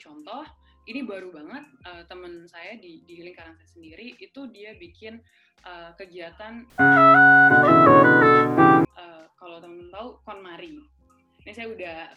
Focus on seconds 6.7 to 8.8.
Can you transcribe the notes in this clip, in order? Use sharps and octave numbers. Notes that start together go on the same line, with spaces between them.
C#3 F#5
E5
F#5
B2 D3 F#5
D5
C#3 E3 E5
B2 D3 C#5
B4
A4
C#3 E3 G4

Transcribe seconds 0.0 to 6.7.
contoh ini baru banget uh, teman saya di, di lingkaran saya sendiri itu dia bikin uh, kegiatan